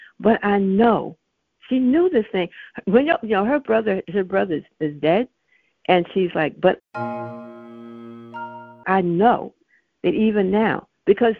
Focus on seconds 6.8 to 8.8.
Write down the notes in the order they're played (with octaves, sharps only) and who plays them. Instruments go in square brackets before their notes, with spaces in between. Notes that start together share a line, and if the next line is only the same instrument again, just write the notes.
[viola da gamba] A#2 [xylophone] A#4 D#5 G#5 C6 F6
[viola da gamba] A#2
[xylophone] D#5 A#5 F6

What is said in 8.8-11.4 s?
i know that even now because